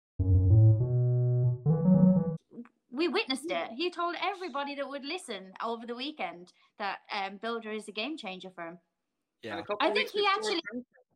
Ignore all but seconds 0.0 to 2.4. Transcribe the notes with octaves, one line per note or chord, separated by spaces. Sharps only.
F#2
F#2
A2
B2
D3
E3
F#3
E3
F#3
E3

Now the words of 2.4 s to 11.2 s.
we witnessed it. He told everybody that would listen over the weekend that um, Builder is a game changer for him. Yeah. I think he actually- Frankfurt,